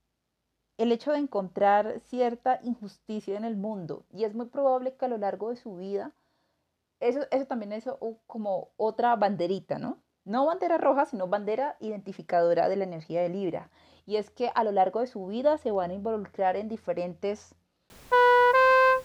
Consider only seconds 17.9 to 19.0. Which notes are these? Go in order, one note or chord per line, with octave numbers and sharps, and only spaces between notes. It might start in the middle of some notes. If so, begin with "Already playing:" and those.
B4
C5